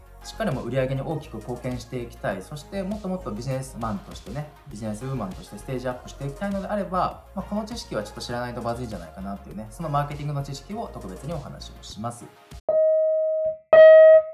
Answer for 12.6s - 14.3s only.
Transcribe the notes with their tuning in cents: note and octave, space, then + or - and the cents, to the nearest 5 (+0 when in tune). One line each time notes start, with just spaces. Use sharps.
D#5 +25
D#5 +35